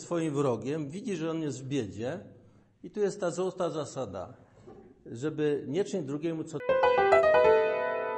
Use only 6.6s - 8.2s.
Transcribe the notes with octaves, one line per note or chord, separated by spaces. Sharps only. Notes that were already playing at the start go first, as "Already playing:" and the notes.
Already playing: B4
C5
B4
G4
E5
D#5
B4
A4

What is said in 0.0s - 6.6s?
Twoim wrogiem, widzi, że on jest w biedzie, i tu jest ta złota zasada, żeby nie czynić drugiemu, co